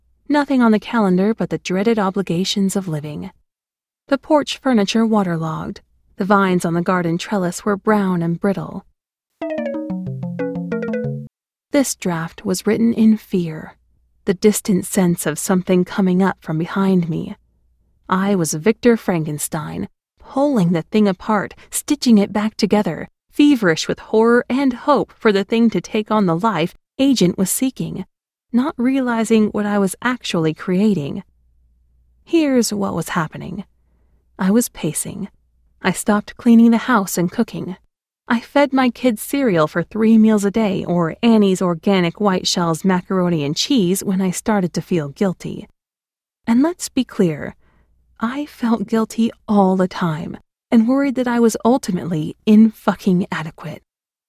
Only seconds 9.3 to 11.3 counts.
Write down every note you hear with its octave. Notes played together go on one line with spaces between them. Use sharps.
D#4 E5
D#5
A#3 D5
C#5
D#4
F#3
C3
F3
C#4 B4
F3
A3 A#4
A#4
A3
B4
C#3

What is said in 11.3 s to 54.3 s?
This draft was written in fear, the distant sense of something coming up from behind me. I was Victor Frankenstein, pulling the thing apart, stitching it back together, feverish with horror and hope for the thing to take on the life Agent was seeking, not realizing what I was actually creating. Here's what was happening I was pacing. I stopped cleaning the house and cooking. I fed my kids cereal for three meals a day or Annie's organic white shells macaroni and cheese when I started to feel guilty. And let's be clear, I felt guilty all the time and worried that I was ultimately in fucking adequate.